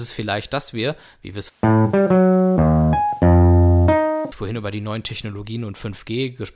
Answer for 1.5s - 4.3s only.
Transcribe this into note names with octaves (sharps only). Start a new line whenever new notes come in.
A2
G3
F#3
D#2
G#5
F2
D#4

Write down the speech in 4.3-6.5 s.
vorhin über die neuen Technologien und 5G